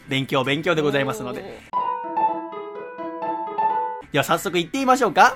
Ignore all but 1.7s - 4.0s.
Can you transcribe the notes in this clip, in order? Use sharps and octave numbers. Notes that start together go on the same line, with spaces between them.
B5
B4 A#5
E4
A5
E4
G#4
B4
E4
E4 A5
G#4
A5
B4